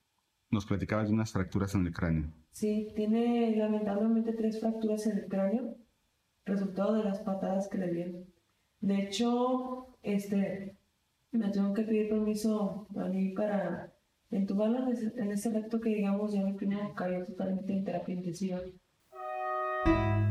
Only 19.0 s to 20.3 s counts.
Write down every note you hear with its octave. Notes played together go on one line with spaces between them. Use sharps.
F#4 D#5
G#2 E4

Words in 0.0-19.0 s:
Nos platicabas de unas fracturas en el cráneo. Sí, tiene lamentablemente tres fracturas en el cráneo, resultado de las patadas que le dieron. De hecho, este, me tengo que pedir permiso a mí para entubarlo en ese acto que digamos ya mi primo cayó totalmente en terapia intensiva.